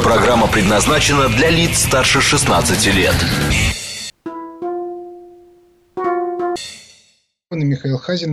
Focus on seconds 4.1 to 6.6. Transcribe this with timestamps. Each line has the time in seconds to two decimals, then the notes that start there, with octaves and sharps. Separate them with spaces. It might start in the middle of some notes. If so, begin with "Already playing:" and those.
4.26 E4
4.62 F4
5.97 F#4
6.04 F4
6.39 F4